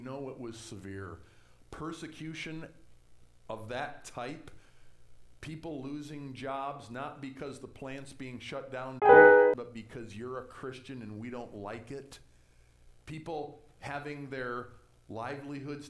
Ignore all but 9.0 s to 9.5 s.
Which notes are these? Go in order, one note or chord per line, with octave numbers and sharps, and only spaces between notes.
D#4 G#4 B4 G5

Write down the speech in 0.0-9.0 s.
know it was severe. Persecution of that type, people losing jobs not because the plant's being shut down,